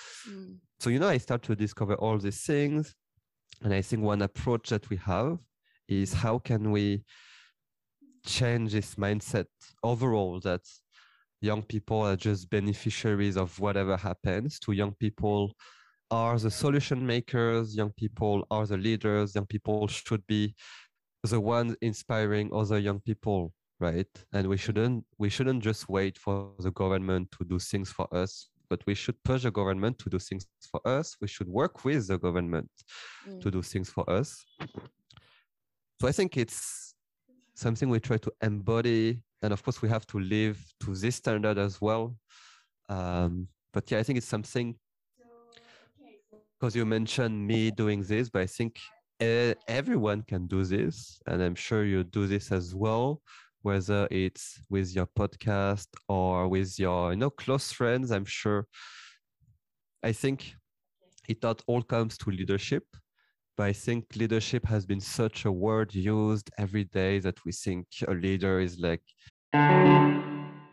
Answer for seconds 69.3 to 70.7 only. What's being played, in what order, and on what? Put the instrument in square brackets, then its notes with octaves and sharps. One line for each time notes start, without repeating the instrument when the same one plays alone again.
[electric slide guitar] D3
F#3
D3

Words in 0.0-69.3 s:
Mm. so you know i start to discover all these things. And i think one approach that we have is how can we change this mindset overall that young people are just beneficiaries of whatever happens to young people are the solution makers young people are the leaders young people should be the ones inspiring other young people right? And we shouldn't we shouldn't just wait for the government to do things for us but we should push the government to do things for us. We should work with the government Mm. to do things for us. So i think it's something we try to embody. And of course we have to live to this standard as well. Um, but yeah i think it's something because you mentioned me doing this but i think everyone can do this. And i'm sure you do this as well whether it's with your podcast or with your you know close friends i'm sure. I think it not all comes to leadership but i think leadership has been such a word used every day that we think a leader is like